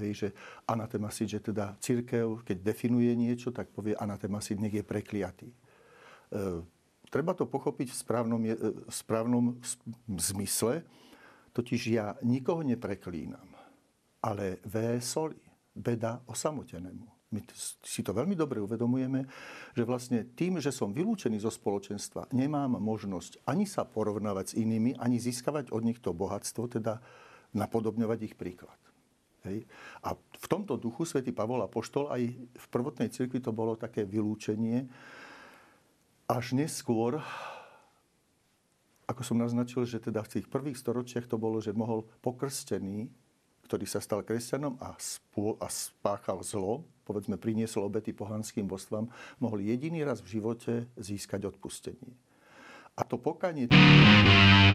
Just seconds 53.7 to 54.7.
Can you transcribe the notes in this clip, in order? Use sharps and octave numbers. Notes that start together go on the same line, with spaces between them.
D3 F#3
G#2
G2